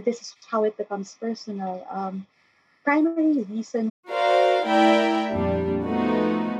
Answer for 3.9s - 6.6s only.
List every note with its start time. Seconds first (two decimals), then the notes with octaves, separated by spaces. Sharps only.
4.11 F#4 A#4 C5 D5 F5
4.65 A3 E4 A#4 D5 E5 G5
5.31 F2 A#2 G3 D4
5.85 F3 A3 B3 D#4 F#4